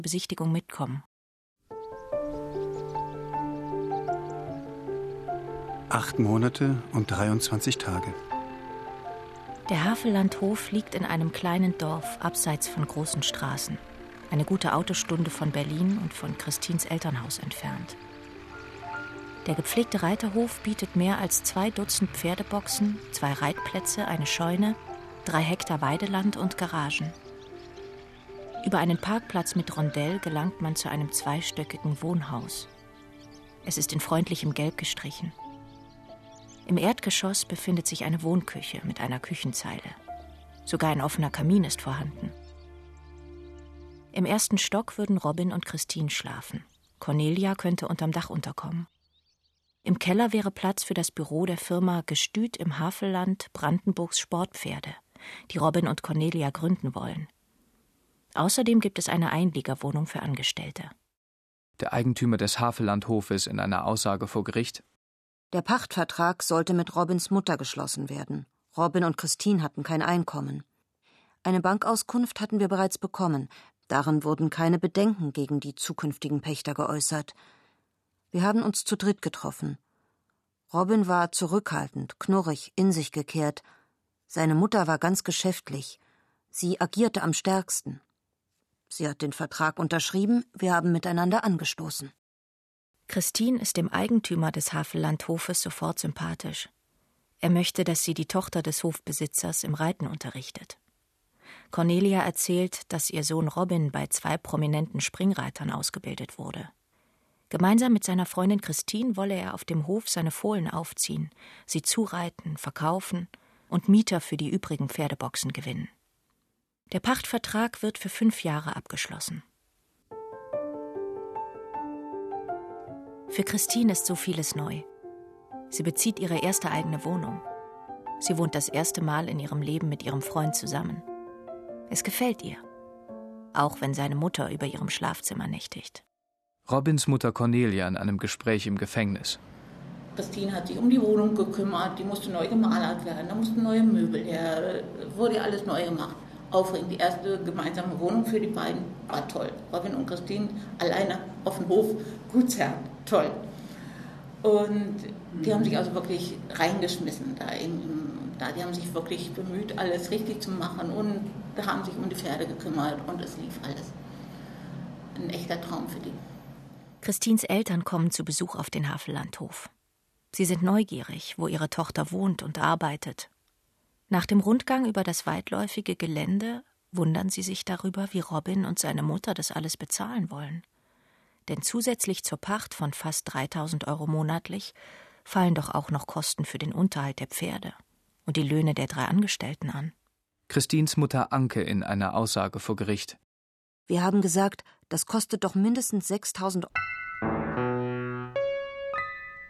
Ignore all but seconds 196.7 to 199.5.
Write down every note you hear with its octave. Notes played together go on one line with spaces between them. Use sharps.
E6 F#6 B6 C7 E7
A1 D#2 A2
B2
C#5
D#6 A6 B6